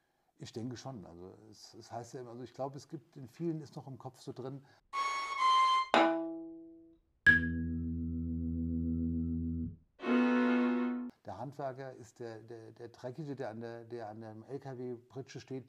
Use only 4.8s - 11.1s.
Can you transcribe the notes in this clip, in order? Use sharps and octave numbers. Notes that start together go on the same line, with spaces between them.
C#6
C6
E3
E2 G#6
B3 C#4 D#4 F4 F#4 A4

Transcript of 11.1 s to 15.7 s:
der Handwerker ist der, der, der Dreckige, der an der, der an der LKW-Pritsche steht